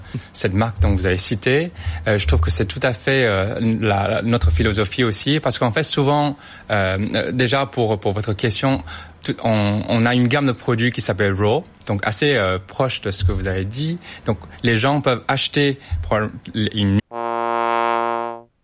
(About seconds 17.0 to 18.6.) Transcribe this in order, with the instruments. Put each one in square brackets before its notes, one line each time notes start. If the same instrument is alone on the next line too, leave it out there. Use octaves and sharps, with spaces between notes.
[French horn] A#2